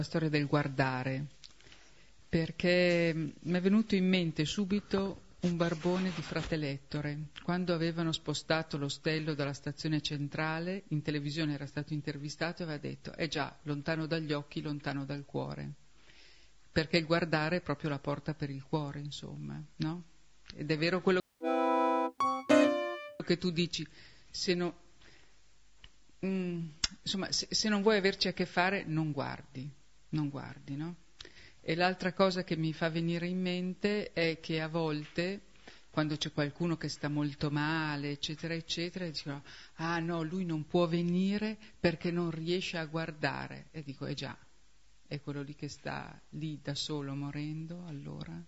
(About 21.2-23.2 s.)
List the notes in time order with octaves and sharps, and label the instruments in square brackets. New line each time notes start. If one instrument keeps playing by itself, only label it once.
[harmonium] C4 E4 B4
[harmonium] C4 [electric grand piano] C#6
[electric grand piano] C4 D4 D#5 [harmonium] F4
[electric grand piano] D5